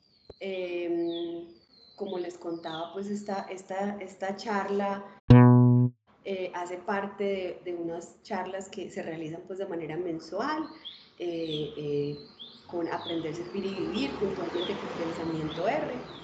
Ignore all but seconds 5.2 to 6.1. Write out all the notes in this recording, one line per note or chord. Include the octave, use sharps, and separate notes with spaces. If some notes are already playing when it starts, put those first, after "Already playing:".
B2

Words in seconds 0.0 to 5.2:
Em, como les contaba, pues esta, esta, esta charla